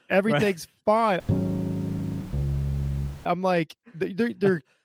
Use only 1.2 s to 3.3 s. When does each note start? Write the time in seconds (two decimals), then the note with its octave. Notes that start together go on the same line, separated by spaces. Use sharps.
1.29 G#2 D#3 F#3 C#4
2.33 C#2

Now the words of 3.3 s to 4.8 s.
I'm like, they're, they're